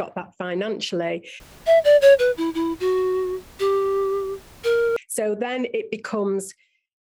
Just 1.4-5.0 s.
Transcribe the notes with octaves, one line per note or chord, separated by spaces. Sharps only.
E5
D5
C#5
B4
E4
E4
F#4
G4
A#4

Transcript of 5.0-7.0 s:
So then it becomes